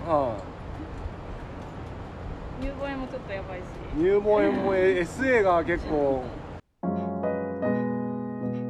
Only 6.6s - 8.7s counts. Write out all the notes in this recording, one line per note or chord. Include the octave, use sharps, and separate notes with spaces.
F#2 F3 G#3 C#4 F4
B4 D#5
B2 G#3 B3 B4 D#5
B2 G#3 B3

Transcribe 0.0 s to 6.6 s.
はい乳房炎もちょっとやばいし。乳房炎も SA が結構